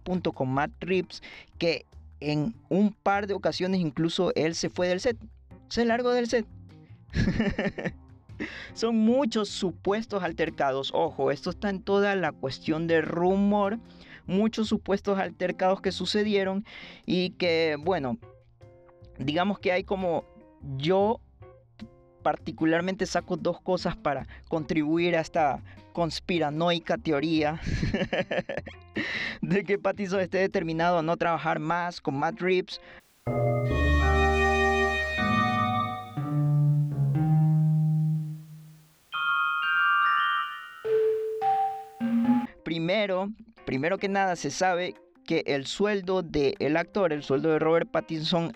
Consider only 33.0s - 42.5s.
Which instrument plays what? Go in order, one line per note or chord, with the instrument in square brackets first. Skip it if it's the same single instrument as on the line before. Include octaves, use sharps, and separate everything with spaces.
[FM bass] B2 [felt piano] E4 D5 D#5 [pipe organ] G#4 F5
[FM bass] D2 [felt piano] D4 [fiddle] D#5 [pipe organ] C#6
[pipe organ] A#3 G4 G5 [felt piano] E6 F#6
[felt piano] G#1 A#2 F#6 [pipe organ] F#5 D6 D#6
[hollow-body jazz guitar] D3
C#2
D#3
[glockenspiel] C#6 D#6 F6 D#7 G7
D#6
F6 G6 D7 F7
D6
E6 F#6 A6 A#6
F#7 G7
[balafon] A4
G5
A#3
B3